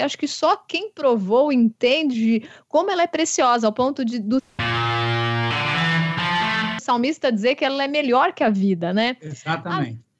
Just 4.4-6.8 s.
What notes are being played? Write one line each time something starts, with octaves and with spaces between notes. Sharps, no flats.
A#2
D3
E3
F3
A3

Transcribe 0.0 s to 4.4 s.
E acho que só quem provou entende como ela é preciosa, ao ponto de, do